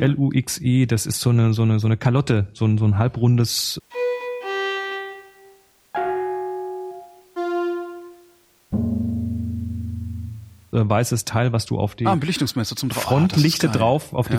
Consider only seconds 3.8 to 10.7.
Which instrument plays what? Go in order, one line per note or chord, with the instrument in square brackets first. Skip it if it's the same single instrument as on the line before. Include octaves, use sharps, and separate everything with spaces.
[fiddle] B4
G4
[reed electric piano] F#4 F5 G#5
[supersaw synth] F4
[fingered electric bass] F2 A2 G#3 A#3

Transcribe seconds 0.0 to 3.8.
L-U-X-I, das ist so eine so eine so eine Kalotte, so ein so ein halbrundes